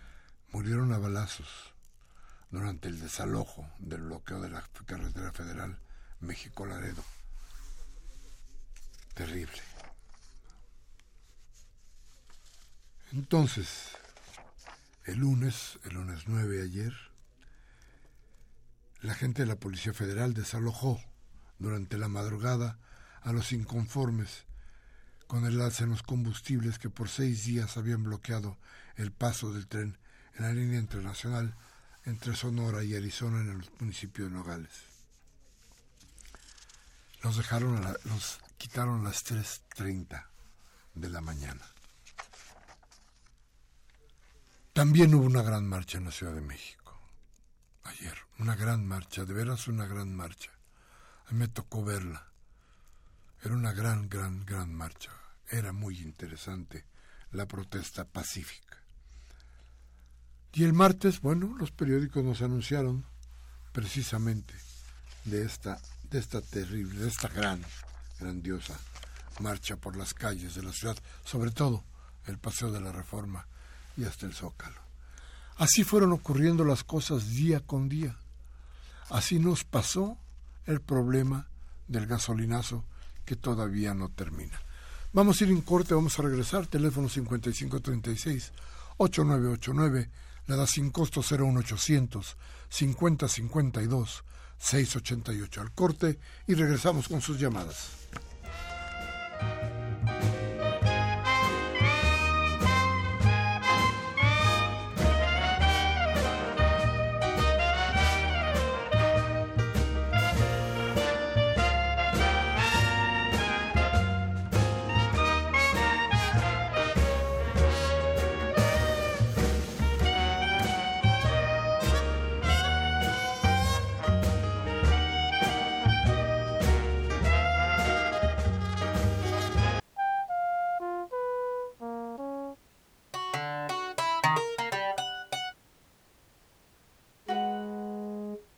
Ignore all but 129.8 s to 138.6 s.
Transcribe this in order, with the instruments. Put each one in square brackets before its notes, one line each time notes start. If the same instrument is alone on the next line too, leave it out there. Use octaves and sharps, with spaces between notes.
[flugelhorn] G5
F5
F4
B4
A#3
C#4
[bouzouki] F#4
D3
F#4
E4
D#3
A#4
A#3
G3
F#5
F#5
[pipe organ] G#3 [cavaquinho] F#4 B4 F#5